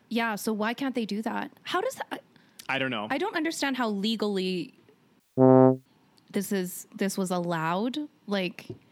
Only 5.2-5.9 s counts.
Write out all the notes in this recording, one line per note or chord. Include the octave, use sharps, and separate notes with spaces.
C3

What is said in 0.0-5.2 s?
Yeah. So why can't they do that? How does that? i don't know I don't understand how legally